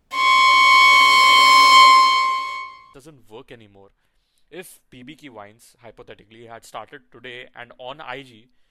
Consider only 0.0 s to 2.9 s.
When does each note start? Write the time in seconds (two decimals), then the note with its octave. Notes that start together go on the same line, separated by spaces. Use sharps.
0.15 C6 C#6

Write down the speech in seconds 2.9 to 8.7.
doesn't work anymore. If BB Ki Vines hypothetically had started today and on IG,